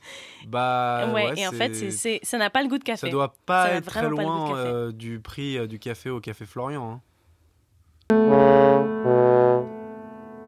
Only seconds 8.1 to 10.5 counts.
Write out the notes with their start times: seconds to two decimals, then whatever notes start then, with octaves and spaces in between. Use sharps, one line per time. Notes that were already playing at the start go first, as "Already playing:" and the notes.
Already playing: A3 B3
8.29 C#3
9.05 B2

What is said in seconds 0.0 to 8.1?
Bah, ouais, ouais, et en fait, c'est- ça n'a pas le goût de café. Ça doit pas Ça être très loin euh, du prix euh, du café au café Florian. hein.